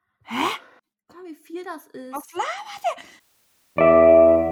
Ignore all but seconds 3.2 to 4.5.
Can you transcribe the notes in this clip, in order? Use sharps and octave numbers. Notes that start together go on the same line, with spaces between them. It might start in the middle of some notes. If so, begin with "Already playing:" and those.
E2 D5 E5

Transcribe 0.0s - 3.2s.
Hä? Guck mal, wie viel das ist. Was labert der?